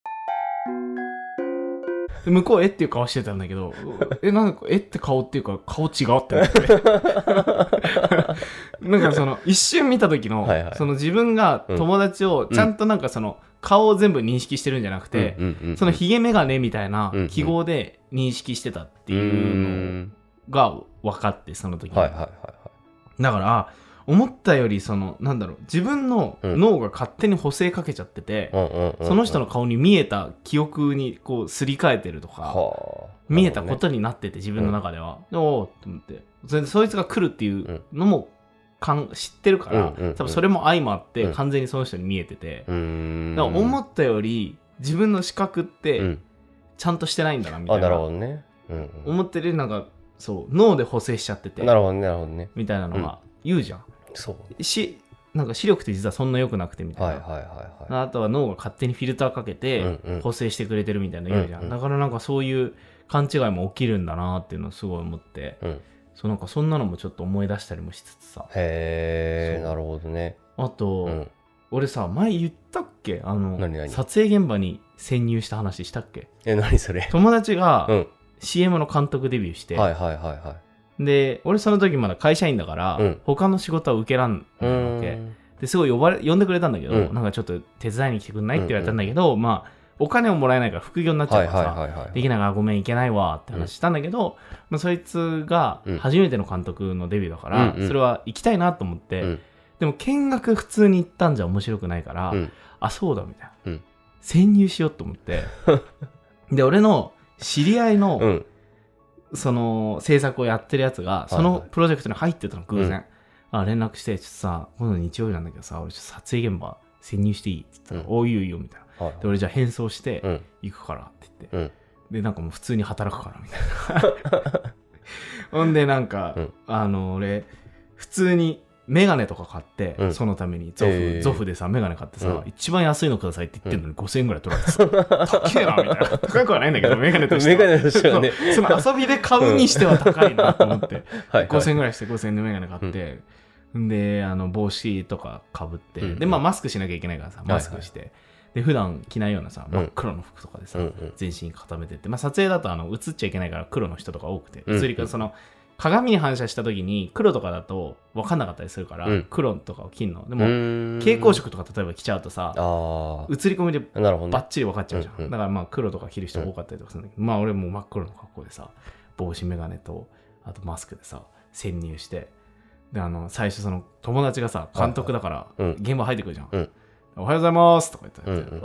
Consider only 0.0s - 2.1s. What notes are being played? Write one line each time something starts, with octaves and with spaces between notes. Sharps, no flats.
A5
F5 G5 G#5
B3 F#4
F#5 G#6
C#4 F4 C5
F4 C5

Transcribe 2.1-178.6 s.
で向こう、えっていう顔してたんだけど、え、なんか、えって顔っていうか、顔違うって思って。なんかその、 一瞬見た時の、はいはい。その自分が友達を、ちゃんとなんかその、顔を全部認識してるんじゃなくて、うんうんうん、そのヒゲメガネみたいな記号で認識してたっていうのんが分かって、その時。に。はいはいはいはい。だから、思ったより、その、なんだろう、自分のうん。脳が勝手に補正かけちゃってて、その人の顔に見えた記憶にこうすり替えてるとか、はあ。見えたことになってて、自分の中では。おおって思って。それでそいつが来るっていうのもかん知ってるから、うんうんうん。多分それも相まって、うん。完全にその人に見えてて、うーん。だから思ったより、自分の視覚っうてん、ちゃんとしてないんだな、みたあなるいな。ほどね、うんうん。思ってるなんか、そう、脳で補正しちゃってて。な、るほどねなるほどね。みたいなのが言うじゃん。そう。し、なんか視力って実はそんな良くなくてみたいな。はいはいはいはい。あとは脳が勝手にフィルターかけて補正してくれてるみたいなの言うじゃん、うんうん。だからなんかそういう勘違いも起きるんだなっていうのをすごい思って、うんそうなんかそんなのもちょっと思い出したりもしつつさ。へえなるほどね。あと、うん。俺さ前言ったっけ？あの撮影現場に潜入した話したっけ？え何それ？友達がうん。CM の監督デビューして、はいはいはいは で俺その時まだ会社員だから、うん。他の仕事は受けらんいうないわけ。ですごい呼ばれ呼んでくれたんだけど、うん。なんかちょっと手伝いに来てくんないって言われたんだけど、まあお金をもらえないから副業になっちゃはいうからさ。できないからごめんいけないわって話したんだけど、まあ、そいつがうん。初めての監督のデビューだから、それは行きたいなと思って、うん。でも見学普通に行ったんじゃ面白くないから、うん。あそうだみたいな、うん。潜入しようと思って。で俺の知り合いの、うん。その制作をやってるやつがそのプロジェクトに入ってたの偶然、あ連絡してちょっとさ今度日曜日なんだけどさ俺ちょっと撮影現場潜入していい？って言ったら、うん。おういいよいいよみたいなはいで俺じゃあ変装してうん。行くからって言って、うん。でなんかもう普通に働くからみたいな。ほんでなんか、うん。あの俺普通にメガネとか買って、うん。そのためにゾフ、えーゾフでさメガネ買ってさ、うん。一番安いのくださいって言ってんのに5000円ぐらい取られてさ、高えなみたいな。高くはないんだけどメガネとしては。メガネとしてはね。その遊びで買うにしては高いなと思って、 はいはい。5000円ぐらいして5000円でメガネ買って、ん、であの帽子とかかぶって、うん。でまあマスクしなきゃいけないからさマスクして、で普段着ないようなさ真っ黒の服とかでさ、うんうん。全身固めてって、まあ、撮影だとあの映っちゃいけないから黒の人とか多くて。うん。映りかその鏡に反射した時に黒とかだと分かんなかったりするから、うん。黒とかを着んの。でうも蛍光色とか例えば着ちゃうとさあ映り込みであ。なるほどね。バッチリ分かっちゃうじゃん、うんうん。だからまあ黒とか着る人多かったりとかするんだけど、まあ俺もう真っ黒の格好でさ帽子眼鏡とあとマスクでさ潜入して。であの最初その友達がさ監督だからうん。現場入ってくるじゃん、うんおはようございますとか言って、うんうん。